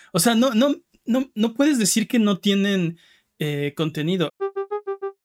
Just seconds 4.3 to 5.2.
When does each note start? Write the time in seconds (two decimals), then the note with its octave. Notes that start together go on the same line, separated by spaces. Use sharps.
4.41 G4
4.57 G4
4.72 G#4
4.87 G4
5.02 G4